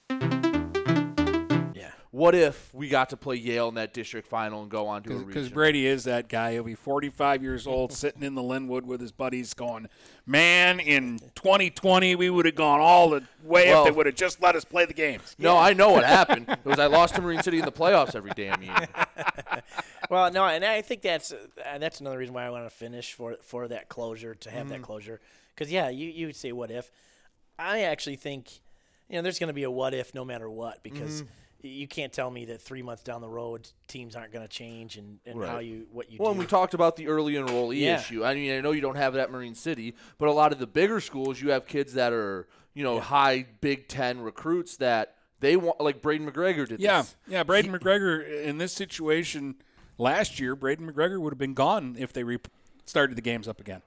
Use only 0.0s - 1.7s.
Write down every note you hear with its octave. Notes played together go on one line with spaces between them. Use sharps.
C4
C3 E3
C4
E4
E2 D4
G4
C3 E3 E4
D4
E2 D4
G4
E4
C3 E3 D4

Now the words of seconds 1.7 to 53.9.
Yeah. What if we got to play Yale in that district final and go on to a Because? Brady is that guy. He'll be 45 years old, sitting in the Linwood with his buddies, going, "Man, in 2020 we would have gone all the way Well- if they would have just let us play the games." No, I know what happened. It was I lost to Marine City in the playoffs every damn year. well, no, and I think that's uh, that's another reason why I want to finish for for that closure to have that Mhm. closure. Because yeah, you you would say what if? I actually think you know there's going to be a what if no matter what because Mhm. you can't tell me that three months down the road teams aren't going to change and, and how you what you well, do. and we talked about the early enrollee Yeah. issue. I mean, I know you don't have it at Marine City, but a lot of the bigger schools, you have kids that are, you know, high Big Ten recruits that they want, like Braiden McGregor did Yeah, this. yeah. Braiden McGregor in this situation last year, Braiden McGregor would have been gone if they re- started the games up again.